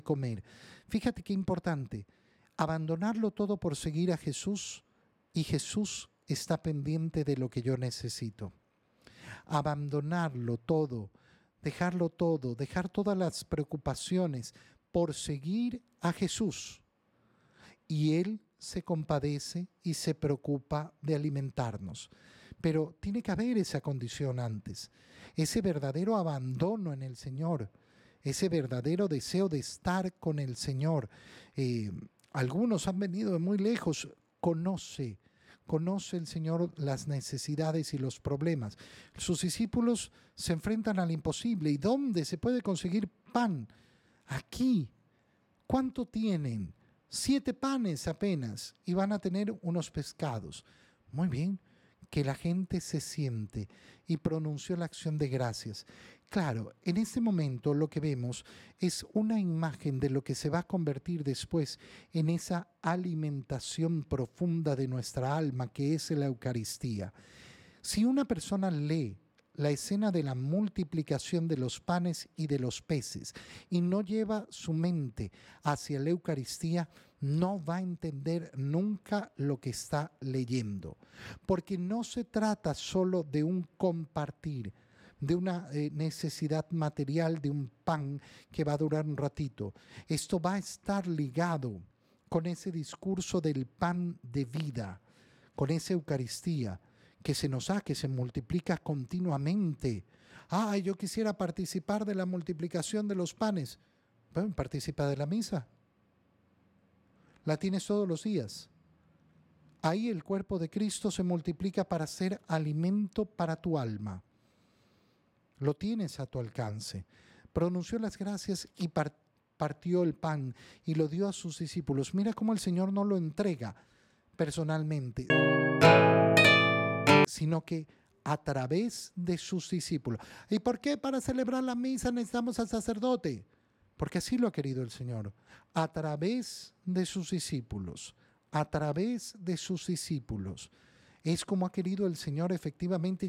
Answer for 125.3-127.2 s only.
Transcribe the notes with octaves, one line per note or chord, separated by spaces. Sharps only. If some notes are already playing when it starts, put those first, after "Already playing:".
Already playing: C3 D#3 C#5
A2 E3 G#3
D#5
D5
D3 G3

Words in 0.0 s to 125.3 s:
comer. Fíjate qué importante, abandonarlo todo por seguir a Jesús y Jesús está pendiente de lo que yo necesito. Abandonarlo todo dejarlo todo, dejar todas las preocupaciones por seguir a Jesús. Y Él se compadece y se preocupa de alimentarnos. Pero tiene que haber esa condición antes, ese verdadero abandono en el Señor, ese verdadero deseo de estar con el Señor. Eh, algunos han venido de muy lejos, conoce conoce el Señor las necesidades y los problemas. Sus discípulos se enfrentan al imposible. ¿Y dónde se puede conseguir pan? Aquí. ¿Cuánto tienen? Siete panes apenas y van a tener unos pescados. Muy bien, que la gente se siente y pronunció la acción de gracias. Claro, en este momento lo que vemos es una imagen de lo que se va a convertir después en esa alimentación profunda de nuestra alma que es la Eucaristía. Si una persona lee la escena de la multiplicación de los panes y de los peces y no lleva su mente hacia la Eucaristía, no va a entender nunca lo que está leyendo. Porque no se trata solo de un compartir, de una eh, necesidad material, de un pan que va a durar un ratito. Esto va a estar ligado con ese discurso del pan de vida, con esa Eucaristía que se nos da, que se multiplica continuamente. Ah, yo quisiera participar de la multiplicación de los panes. Bueno, participa de la misa. La tienes todos los días. Ahí el cuerpo de Cristo se multiplica para ser alimento para tu alma. Lo tienes a tu alcance. Pronunció las gracias y partió el pan y lo dio a sus discípulos. Mira cómo el Señor no lo entrega personalmente,